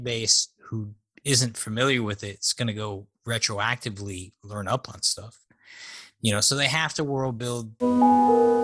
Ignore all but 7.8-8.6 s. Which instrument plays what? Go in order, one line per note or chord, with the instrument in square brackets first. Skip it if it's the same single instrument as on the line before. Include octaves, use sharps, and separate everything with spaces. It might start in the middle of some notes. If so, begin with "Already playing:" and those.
Already playing: [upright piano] B3 [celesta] B4 D#5 B5
[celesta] G#5
A#4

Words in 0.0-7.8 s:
base who isn't familiar with it is going to go retroactively learn up on stuff. You know, so they have to world build.